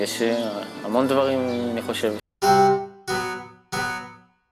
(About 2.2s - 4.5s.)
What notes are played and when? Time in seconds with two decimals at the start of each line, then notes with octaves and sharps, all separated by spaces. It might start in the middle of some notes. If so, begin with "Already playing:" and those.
2.42 C3 G3 C4 F#4 C5
3.08 F#3 B3 F#4
3.73 F#3 B3 F#4